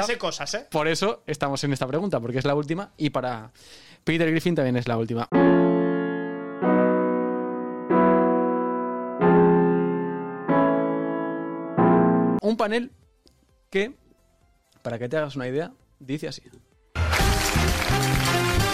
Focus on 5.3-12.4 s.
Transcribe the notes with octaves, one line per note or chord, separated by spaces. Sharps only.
F3 A3 C#4 F4
F#3 B3 D#4
F#3 B3 E4
C#3 F3 G#3 C4
E3 A3 C#4 E4
A#2 F3 G#3 C4 E4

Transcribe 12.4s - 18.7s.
Un panel que, para que te hagas una idea, dice así.